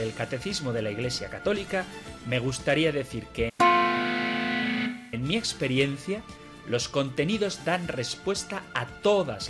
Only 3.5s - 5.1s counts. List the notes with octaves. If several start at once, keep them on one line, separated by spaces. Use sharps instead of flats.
A3 B3 F4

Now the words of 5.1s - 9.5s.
en mi experiencia los contenidos dan respuesta a todas